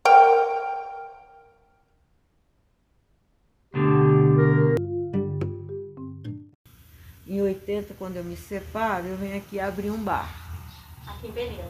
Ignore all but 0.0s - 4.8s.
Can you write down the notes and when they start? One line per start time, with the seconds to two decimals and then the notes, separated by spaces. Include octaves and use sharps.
0.05 A#4 G5
3.74 D2 B2 D3 G4
4.37 A#4